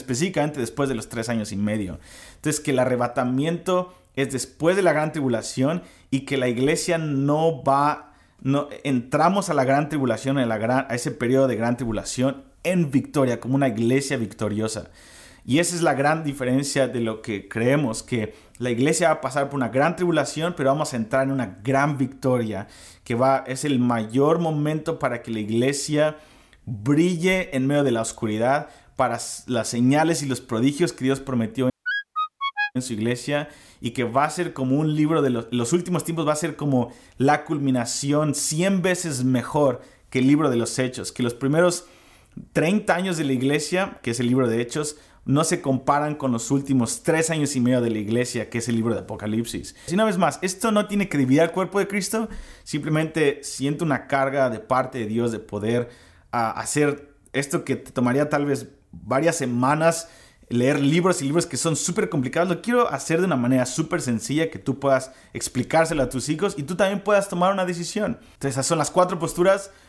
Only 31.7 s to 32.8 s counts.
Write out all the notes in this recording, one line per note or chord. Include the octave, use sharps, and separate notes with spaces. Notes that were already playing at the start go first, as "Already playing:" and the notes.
F#6
G#6
D#6
C#6
G#5